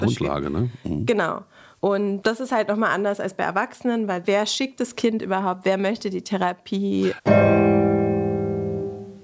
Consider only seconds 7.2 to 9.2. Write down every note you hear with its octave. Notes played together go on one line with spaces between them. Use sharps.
E2 G#2 G3